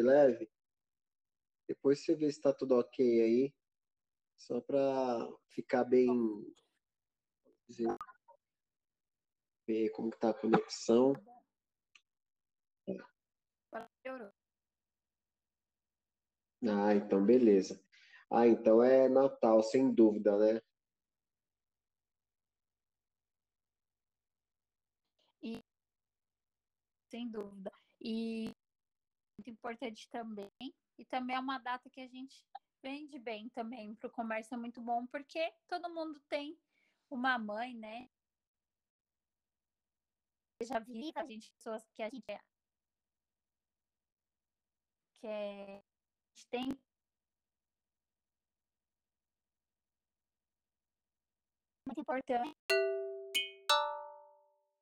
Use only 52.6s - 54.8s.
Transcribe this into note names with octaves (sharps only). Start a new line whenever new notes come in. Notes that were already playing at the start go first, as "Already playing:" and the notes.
G4 E5 F#6
C#7 D#7 F#7 G7
D5 A5 A#5 D6 E6 F#6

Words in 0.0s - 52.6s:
leve. Depois você vê se tá tudo ok aí. Só para ficar bem. dizer, Ver como que tá a conexão. Ah, então beleza. Ah, então é Natal, sem dúvida, né? Sem dúvida. E muito importante também. E também é uma data que a gente vende bem também para o comércio, é muito bom, porque todo mundo tem uma mãe, né? Já vi a gente, pessoas que a gente é, que é, a gente tem muito importante.